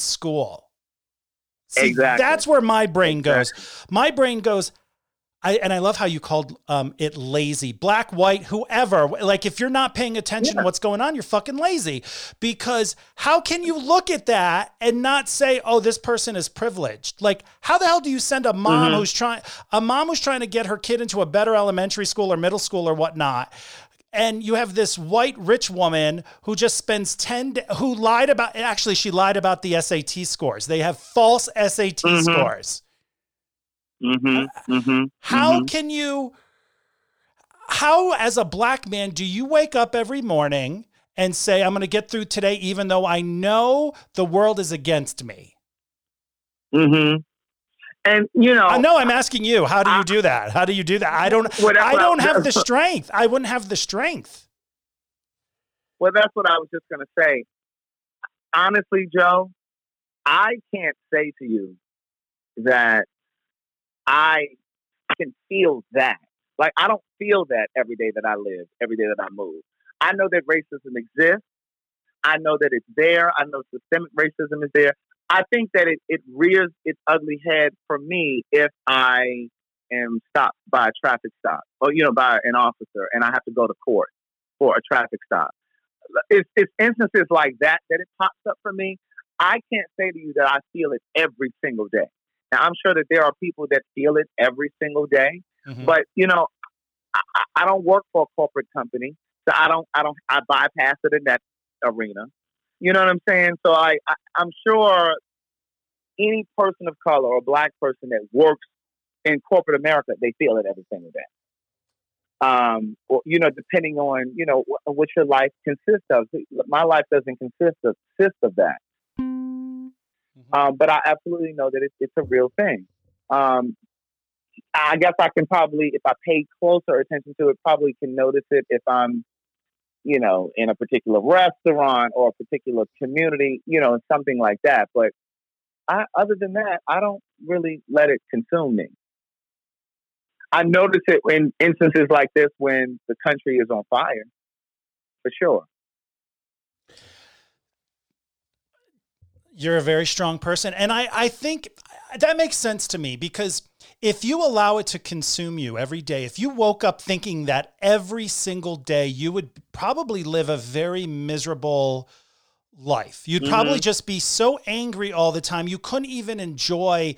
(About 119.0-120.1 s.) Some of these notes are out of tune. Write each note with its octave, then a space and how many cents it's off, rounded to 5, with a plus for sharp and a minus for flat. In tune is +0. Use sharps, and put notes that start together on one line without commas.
C4 -25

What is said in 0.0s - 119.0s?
school. See, exactly. That's where my brain exactly. goes. My brain goes, I, and I love how you called um, it lazy, black, white, whoever. Like, if you're not paying attention yeah. to what's going on, you're fucking lazy. Because how can you look at that and not say, "Oh, this person is privileged"? Like, how the hell do you send a mom mm-hmm. who's trying, a mom who's trying to get her kid into a better elementary school or middle school or whatnot? and you have this white rich woman who just spends 10 who lied about actually she lied about the SAT scores. They have false SAT mm-hmm. scores. Mm-hmm, mm-hmm, How mm-hmm. can you? how, as a black man, do you wake up every morning and say, I'm going to get through today, even though I know the world is against me? Mm-hmm. And you know, I know I'm asking you, how do you do that? How do you do that? I don't, that's I don't have the strength. I wouldn't have the strength. Well, that's what I was just going to say. Honestly, Joe, I can't say to you that I can feel that. Like, I don't feel that every day that I live, every day that I move. I know that racism exists. I know that it's there. I know systemic racism is there. I think that it, it rears its ugly head for me if I am stopped by a traffic stop or, you know, by an officer and I have to go to court for a traffic stop it's, it's instances like that that it pops up for me. I can't say to you that I feel it every single day. Now, I'm sure that there are people that feel it every single day, Mhm. but you know, I, I- don't work for a corporate company, so I don't, I don't, I bypass it in that arena. You know what I'm saying? So I, I I'm sure any person of color or black person that works in corporate America, they feel it every single day um, or you know, depending on you know wh- what your life consists of. My life doesn't consist of consist of that,